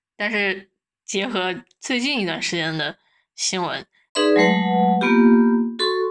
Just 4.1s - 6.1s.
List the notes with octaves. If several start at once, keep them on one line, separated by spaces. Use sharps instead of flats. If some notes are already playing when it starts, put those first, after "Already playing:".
D#4 G#4 B4 D5 E5 C6
F#3 G#3 A3 B4 F#5
A#3 B3 F4 G4
F#4 A4 C6 C#6